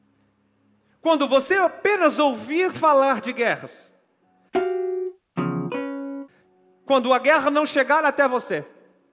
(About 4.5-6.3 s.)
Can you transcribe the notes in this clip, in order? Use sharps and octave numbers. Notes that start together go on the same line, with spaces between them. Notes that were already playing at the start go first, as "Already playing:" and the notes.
F#4 G4 F5
E2 C#3 F3
C#4 B4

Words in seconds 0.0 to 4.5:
Quando você apenas ouvir falar de guerras,